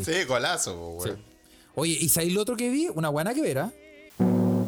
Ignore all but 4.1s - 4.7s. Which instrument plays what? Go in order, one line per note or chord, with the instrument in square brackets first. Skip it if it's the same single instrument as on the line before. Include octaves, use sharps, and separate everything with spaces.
[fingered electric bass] A2 F#3 B3